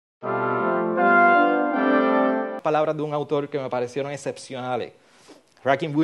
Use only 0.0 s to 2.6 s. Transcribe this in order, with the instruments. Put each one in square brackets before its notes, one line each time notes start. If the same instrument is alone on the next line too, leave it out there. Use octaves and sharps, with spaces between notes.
[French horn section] B2 [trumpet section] G3 C4 F4 A4 E5
[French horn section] F3 A3
[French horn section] G3 B3 [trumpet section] F4 C5 F5
[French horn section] B3 D4
[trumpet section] G3 D4 A4 D5 G5 [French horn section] A3 C4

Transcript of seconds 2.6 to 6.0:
palabras de un autor que me parecieron excepcionales. Racking